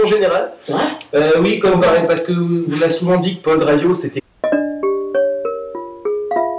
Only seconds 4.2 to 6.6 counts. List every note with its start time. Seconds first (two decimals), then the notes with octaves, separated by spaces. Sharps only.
4.44 D#5
4.52 D4 D5
4.83 G4
5.15 C#5
5.45 A#4
5.75 F4
6.05 G#4
6.31 F5
6.36 F4 E5